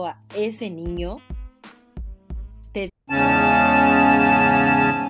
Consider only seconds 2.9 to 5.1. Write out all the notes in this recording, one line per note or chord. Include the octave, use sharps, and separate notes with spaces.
E2 G#2 C#3 C#4 A5